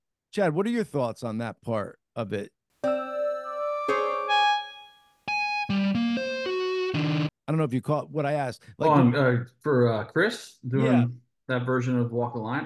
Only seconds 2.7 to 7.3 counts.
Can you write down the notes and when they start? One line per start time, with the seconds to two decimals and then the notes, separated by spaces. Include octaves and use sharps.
2.84 C4 D5 E6
3.47 D6
3.88 G#4 C5 C#5
4.29 G#5
5.28 G#5
5.70 G3
5.95 A#3
6.17 C5
6.46 F#4
6.94 D#3 D4